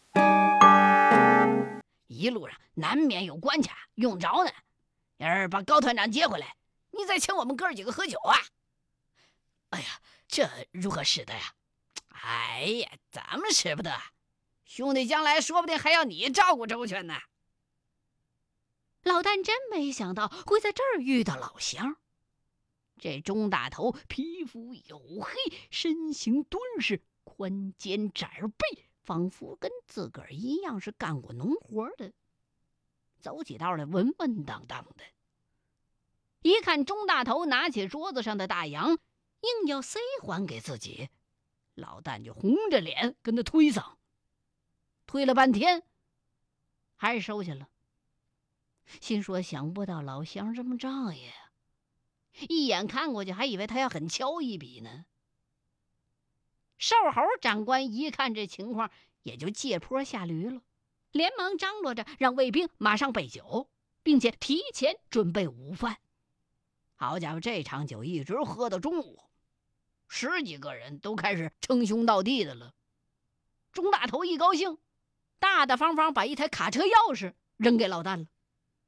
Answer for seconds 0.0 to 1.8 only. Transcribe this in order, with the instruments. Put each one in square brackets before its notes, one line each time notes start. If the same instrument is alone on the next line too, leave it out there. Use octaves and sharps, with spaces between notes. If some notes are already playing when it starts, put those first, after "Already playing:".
[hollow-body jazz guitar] G3 D#4 [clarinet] G#5 [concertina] D6
[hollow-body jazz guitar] G2 [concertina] D4 G4 A4 [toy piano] D6
[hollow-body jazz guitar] C3 G#3 A#3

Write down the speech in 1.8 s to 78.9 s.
一路上难免有关卡，用着呢。要是把高团长接回来，你再请我们哥几个喝酒啊！哎呀，这如何使得呀？哎呀，咱们使不得，兄弟将来说不定还要你照顾周全呢。老旦真没想到会在这儿遇到老乡。这钟大头皮肤黝黑，身形敦实，宽肩窄背。仿佛跟自个儿一样是干过农活的，走起道来稳稳当当的。一看钟大头拿起桌子上的大洋，硬要塞还给自己，老旦就红着脸跟他推搡，推了半天，还是收下了。心说：想不到老乡这么仗义，一眼看过去还以为他要狠敲一笔呢。瘦猴长官一看这情况，也就借坡下驴了，连忙张罗着让卫兵马上备酒，并且提前准备午饭。好家伙，这场酒一直喝到中午，十几个人都开始称兄道弟的了。钟大头一高兴，大大方方把一台卡车钥匙扔给老旦了。